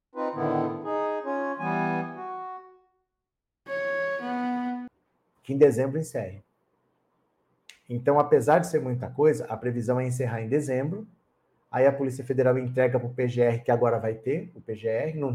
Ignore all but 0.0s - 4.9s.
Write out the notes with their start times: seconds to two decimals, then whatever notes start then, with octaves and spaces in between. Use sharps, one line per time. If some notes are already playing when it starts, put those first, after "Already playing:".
0.15 C4 D#4 F4 B4
0.35 A2 D3 D#3 B3 E4
0.84 D#4 G#4
1.25 C#4 F4 C#5
1.59 E3 G3 B3 G#5
2.16 F#4
3.68 C#5
4.21 B3